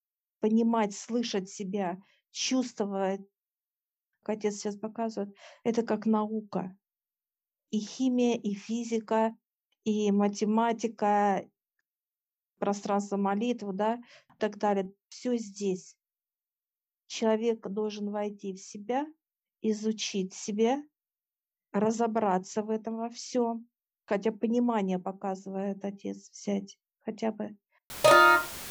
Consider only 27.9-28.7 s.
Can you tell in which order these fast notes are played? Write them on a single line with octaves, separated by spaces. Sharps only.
D#4 D4 F4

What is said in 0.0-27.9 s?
Понимать, слышать себя, чувствовать, отец сейчас показывает, это как наука. И химия, и физика, и математика, пространство молитвы, да, и так далее. Все здесь человек должен войти в себя, изучить себя, разобраться в этом во всем, хотя понимание показывает отец взять, хотя бы.